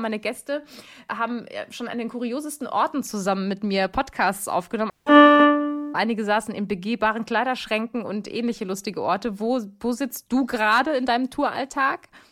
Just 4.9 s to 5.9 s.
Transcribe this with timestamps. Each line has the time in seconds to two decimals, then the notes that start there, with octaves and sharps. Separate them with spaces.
5.09 D4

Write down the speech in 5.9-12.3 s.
Einige saßen in begehbaren Kleiderschränken und ähnliche lustige Orte. Wo, wo sitzt du gerade in deinem Touralltag?